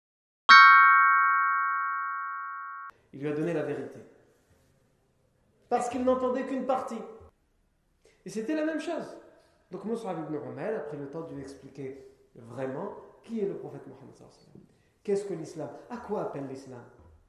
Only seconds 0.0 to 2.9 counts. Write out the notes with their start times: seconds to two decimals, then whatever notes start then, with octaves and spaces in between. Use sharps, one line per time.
0.49 C#6 E6 F6 G6 A#6 C#7